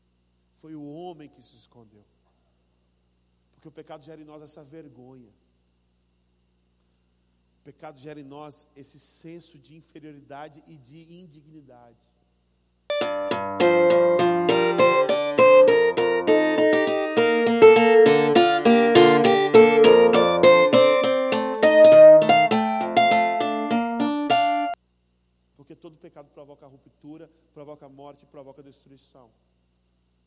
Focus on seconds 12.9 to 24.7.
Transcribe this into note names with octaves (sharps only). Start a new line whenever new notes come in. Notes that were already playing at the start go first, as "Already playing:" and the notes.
Already playing: D5
G2
G2
F3 C5
G2
F3
G3 A#4
D3 C5
D3 D5
F2 C5
F2 A#4
F2 A#4
D#4 A4
D#4
G4
D#4
A#3 A#4
A#3
A4
A#3
D3 A4
D3 F4
A#3 G4
D3 F4
D3 G4
A#3 A4
F2 A#4
F2 D5
D3 C5
C4 D5
C4
A3
D#4 D#5
D#5
D#3
A3
F5
A3 G5
F2
F5
A3
D4
A#3
D4
D4 F5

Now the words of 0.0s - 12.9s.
foi o homem que se escondeu. Porque o pecado gera em nós essa vergonha. O pecado gera em nós esse senso de inferioridade e de indignidade.